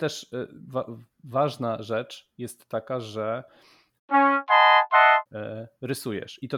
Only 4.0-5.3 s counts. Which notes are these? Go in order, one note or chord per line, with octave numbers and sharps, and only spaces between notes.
C#4
D#5 F#5 G#5 A5 B5 C6
D#5 E5 F#5 A5 C6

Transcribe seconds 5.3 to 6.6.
rysujesz. I to